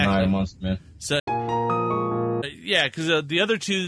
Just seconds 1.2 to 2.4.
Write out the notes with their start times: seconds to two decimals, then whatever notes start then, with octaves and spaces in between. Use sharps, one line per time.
1.27 A#2 G#5
1.48 A#2 A#5
1.69 F3 D#6
1.90 G#3 C#6
2.11 A#2